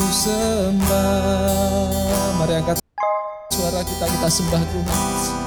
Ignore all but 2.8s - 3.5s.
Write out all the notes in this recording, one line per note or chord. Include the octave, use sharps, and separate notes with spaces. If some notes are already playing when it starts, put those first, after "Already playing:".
D#5 G#5 C6